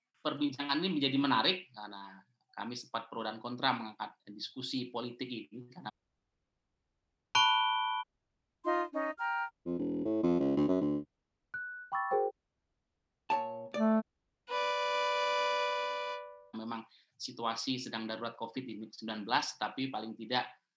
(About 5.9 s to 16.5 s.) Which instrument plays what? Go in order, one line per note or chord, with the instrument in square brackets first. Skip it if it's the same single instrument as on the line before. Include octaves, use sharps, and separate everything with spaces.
[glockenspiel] A5 B5 C#6 F#6 D7 G7
[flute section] D#4 F4 C6
C#4 D#4
G5 A#5 F6
[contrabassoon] F2
E1
A2
F2
C#2
D2
F#2
D2
[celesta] F#6
G5 B5 C#6 D6 E6 A6
F#4 G#4 A#4 C5 G5
[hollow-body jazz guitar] A#2 C#5 A5
[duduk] A3 [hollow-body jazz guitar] D5
[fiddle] B4 D5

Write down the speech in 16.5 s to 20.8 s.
memang situasi sedang darurat COVID-19, tapi paling tidak eh,